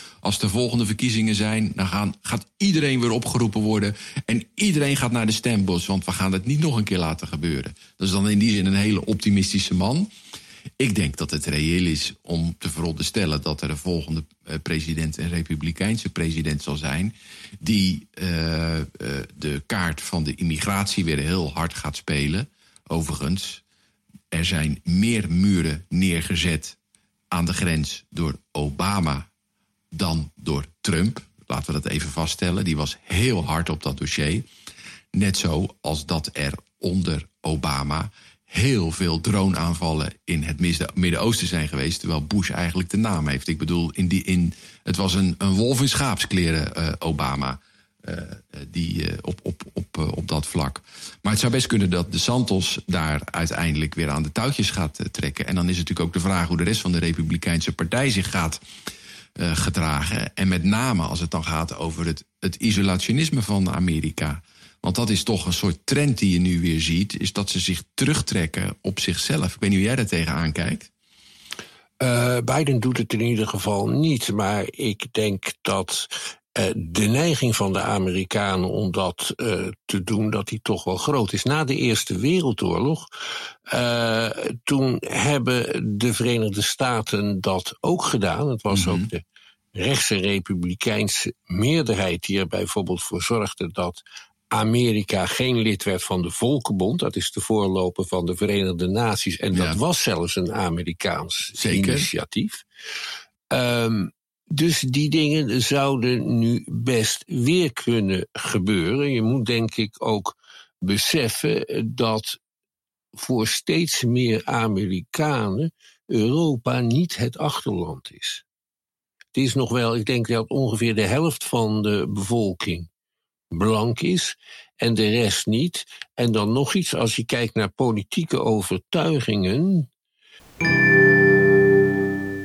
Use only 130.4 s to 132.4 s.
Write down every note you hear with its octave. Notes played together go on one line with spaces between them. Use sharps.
G2 C3 E3 G4 A6 D7